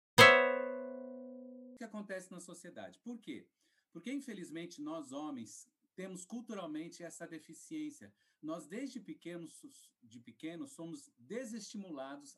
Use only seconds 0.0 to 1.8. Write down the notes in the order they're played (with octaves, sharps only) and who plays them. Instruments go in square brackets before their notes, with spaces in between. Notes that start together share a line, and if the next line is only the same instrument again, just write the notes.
[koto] B3 C5 C#5 E5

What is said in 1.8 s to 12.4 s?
que acontece na sociedade. Por quê? Porque, infelizmente, nós homens temos culturalmente essa deficiência. Nós, desde pequenos, de pequenos, somos desestimulados